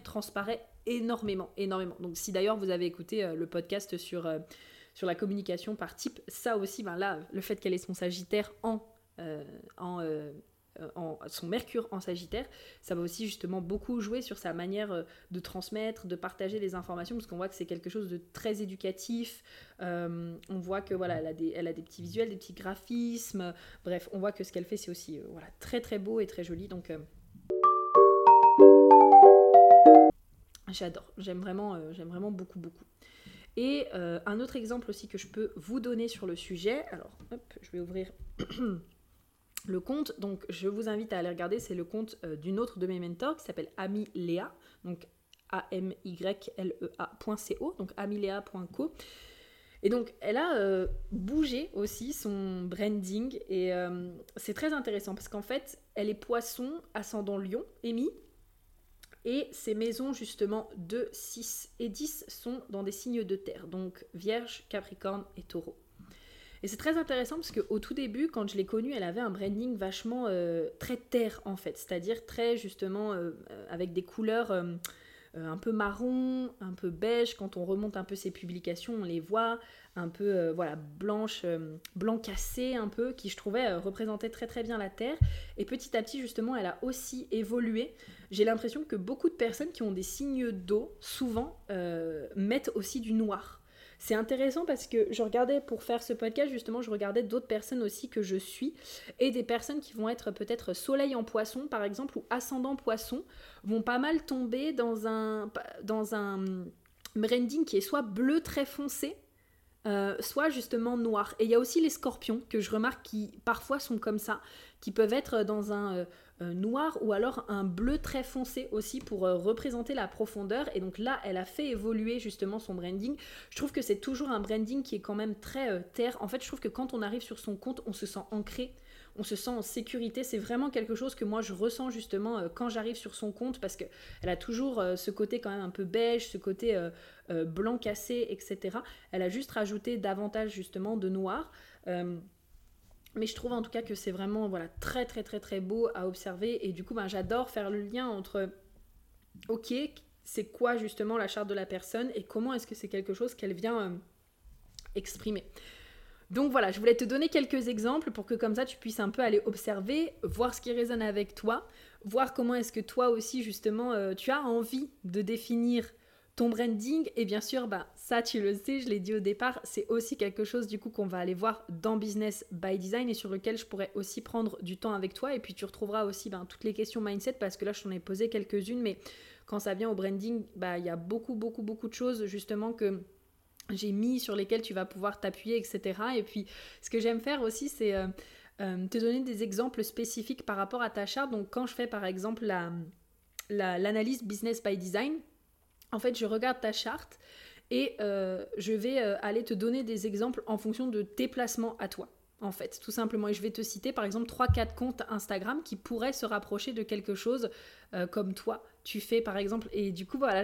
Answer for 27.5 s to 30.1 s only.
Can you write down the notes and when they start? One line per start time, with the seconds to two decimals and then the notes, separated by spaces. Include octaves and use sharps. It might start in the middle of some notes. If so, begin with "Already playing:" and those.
Already playing: F#4 A4 D5
27.64 D6
27.95 G4 A#4 D5 C#6
28.27 A#5
28.43 A#5
28.58 D4 G4 B4 D5
28.91 A5
29.01 G#5
29.12 G5
29.22 G4 B4 D5 F#5
29.54 F5
29.71 F5
29.86 D#4 F#4 A#4 D5 F5
29.95 F#5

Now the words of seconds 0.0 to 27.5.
transparaît énormément énormément. Donc si d'ailleurs vous avez écouté euh, le podcast sur euh, sur la communication par type, ça aussi ben là le fait qu'elle ait son Sagittaire en en, son Mercure en Sagittaire, ça va aussi justement beaucoup jouer sur sa manière euh, de transmettre, de partager les informations, parce qu'on voit que c'est quelque chose de très éducatif. Euh, on voit que voilà, elle a, des, elle a des petits visuels, des petits graphismes. Bref, on voit que ce qu'elle fait, c'est aussi voilà, très très beau et très joli. Donc